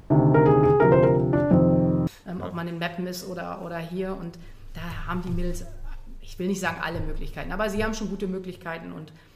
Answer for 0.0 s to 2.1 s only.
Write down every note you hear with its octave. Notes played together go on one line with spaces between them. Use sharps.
D2 C3 D#3
A#4
G#4
G#4
D2 C3 F3 A#4
C5
A#4
D4
F2 C3 D#3 C4